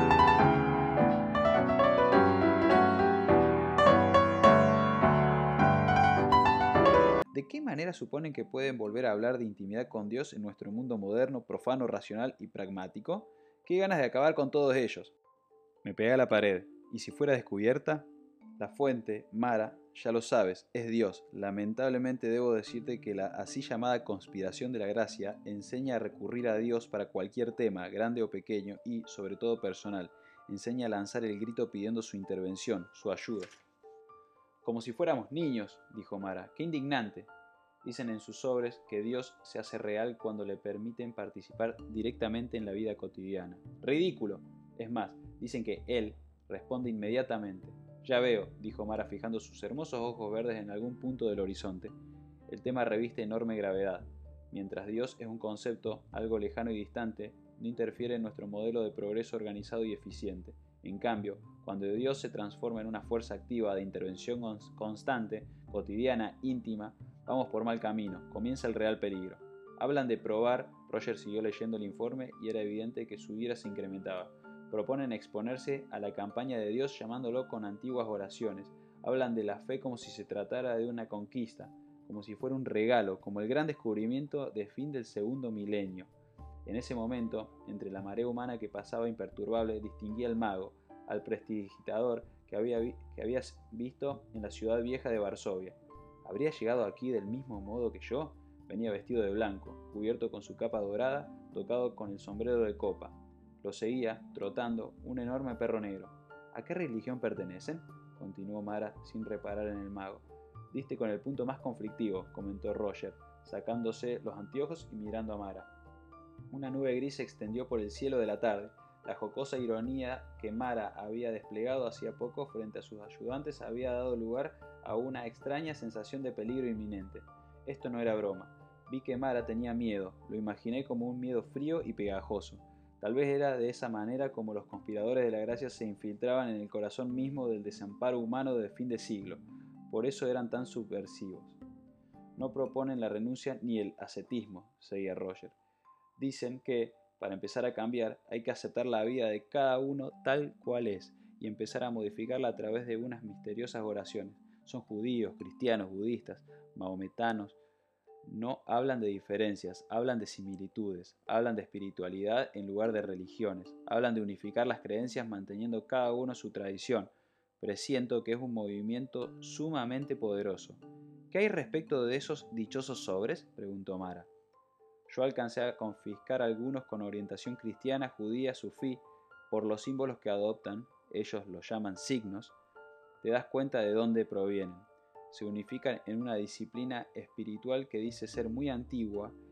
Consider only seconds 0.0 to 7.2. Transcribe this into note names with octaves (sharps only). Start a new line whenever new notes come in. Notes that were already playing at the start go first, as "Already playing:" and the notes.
Already playing: E2 C#3 G3 B3 A5
A5
B5
A5
D2 C#3 E3 G5
A2 E3 B3 D4
D5
E5
B2 F#3 C#4 F#5
E5
C#5
D5
B4
G2 F#3 C#4 G4
E4
E4
G2 F#3 A3 C#4 F#4
G4
E2 B2 G3 D4
D5
G2 E3 B3 C#5
C#5
G2 D3 A3 C#5
D2 D3 F#3 A3
G2 D3 A3 G5
F#5
G5
F#5
B2 G3 B3 D4
B5
A5
F#5
C#2 C#3 E3 G3 D4 D5
C#5
B4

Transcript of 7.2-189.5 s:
¿De qué manera suponen que pueden volver a hablar de intimidad con Dios en nuestro mundo moderno, profano, racional y pragmático? ¿Qué ganas de acabar con todos ellos? Me pegué a la pared. ¿Y si fuera descubierta? La fuente, Mara, ya lo sabes, es Dios. Lamentablemente debo decirte que la así llamada conspiración de la gracia enseña a recurrir a Dios para cualquier tema, grande o pequeño, y, sobre todo personal. Enseña a lanzar el grito pidiendo su intervención, su ayuda. Como si fuéramos niños, dijo Mara. ¡Qué indignante! Dicen en sus sobres que Dios se hace real cuando le permiten participar directamente en la vida cotidiana. ¡Ridículo! Es más, dicen que Él responde inmediatamente. Ya veo, dijo Mara fijando sus hermosos ojos verdes en algún punto del horizonte. El tema reviste enorme gravedad. Mientras Dios es un concepto algo lejano y distante, no interfiere en nuestro modelo de progreso organizado y eficiente. En cambio, cuando Dios se transforma en una fuerza activa de intervención constante, cotidiana, íntima, vamos por mal camino, comienza el real peligro. Hablan de probar, Roger siguió leyendo el informe y era evidente que su ira se incrementaba proponen exponerse a la campaña de Dios llamándolo con antiguas oraciones. Hablan de la fe como si se tratara de una conquista, como si fuera un regalo, como el gran descubrimiento de fin del segundo milenio. En ese momento, entre la marea humana que pasaba imperturbable, distinguía al mago, al prestidigitador que había, que había visto en la ciudad vieja de Varsovia. ¿Habría llegado aquí del mismo modo que yo? Venía vestido de blanco, cubierto con su capa dorada, tocado con el sombrero de copa, lo seguía, trotando, un enorme perro negro. ¿A qué religión pertenecen? continuó Mara sin reparar en el mago. Diste con el punto más conflictivo, comentó Roger, sacándose los anteojos y mirando a Mara. Una nube gris se extendió por el cielo de la tarde. La jocosa ironía que Mara había desplegado hacía poco frente a sus ayudantes había dado lugar a una extraña sensación de peligro inminente. Esto no era broma. Vi que Mara tenía miedo, lo imaginé como un miedo frío y pegajoso. Tal vez era de esa manera como los conspiradores de la gracia se infiltraban en el corazón mismo del desamparo humano de fin de siglo. Por eso eran tan subversivos. No proponen la renuncia ni el ascetismo, seguía Roger. Dicen que, para empezar a cambiar, hay que aceptar la vida de cada uno tal cual es y empezar a modificarla a través de unas misteriosas oraciones. Son judíos, cristianos, budistas, mahometanos, no hablan de diferencias, hablan de similitudes, hablan de espiritualidad en lugar de religiones, hablan de unificar las creencias manteniendo cada uno su tradición. Presiento que es un movimiento sumamente poderoso. ¿Qué hay respecto de esos dichosos sobres? preguntó Mara. Yo alcancé a confiscar algunos con orientación cristiana, judía, sufí, por los símbolos que adoptan, ellos los llaman signos, te das cuenta de dónde provienen se unifican en una disciplina espiritual que dice ser muy antigua